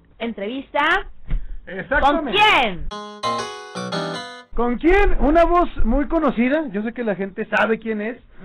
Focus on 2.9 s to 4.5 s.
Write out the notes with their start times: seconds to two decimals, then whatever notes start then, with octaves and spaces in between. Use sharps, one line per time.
2.91 G#3
3.23 A#2 C4 C5 D#5 F5 B5
3.38 F#4 G#4 B4 F#5
3.75 B1 F#4 D6
3.92 E3 G3 B3 D4 D#4
4.14 B3 F5 B5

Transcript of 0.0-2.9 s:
entrevista. ¿Con quién?